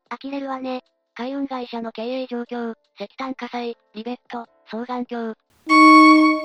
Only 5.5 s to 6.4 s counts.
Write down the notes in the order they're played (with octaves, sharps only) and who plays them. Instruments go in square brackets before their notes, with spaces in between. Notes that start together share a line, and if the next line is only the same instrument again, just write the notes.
[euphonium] D#4 [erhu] C#6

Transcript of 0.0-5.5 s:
呆れるわね。海運会社の経営状況、石炭火災、リベット、双眼鏡、